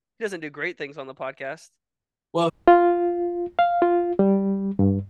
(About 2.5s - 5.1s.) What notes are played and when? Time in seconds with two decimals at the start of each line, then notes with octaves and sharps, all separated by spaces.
2.68 F4
3.59 F5
3.82 F4
4.19 G3
4.79 G2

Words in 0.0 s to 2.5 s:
He doesn't do great things on the podcast. Well,